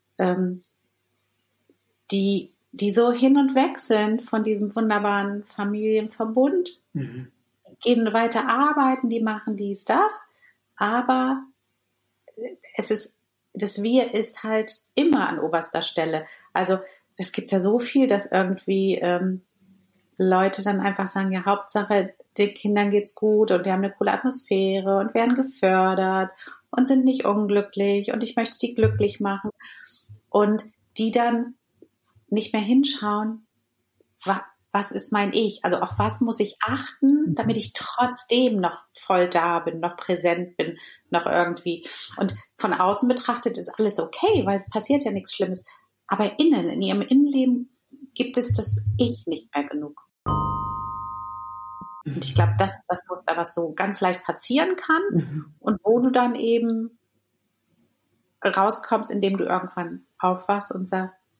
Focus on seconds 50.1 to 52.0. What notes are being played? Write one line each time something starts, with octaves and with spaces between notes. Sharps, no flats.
G1 D2 G#2 A#5 C6 D#6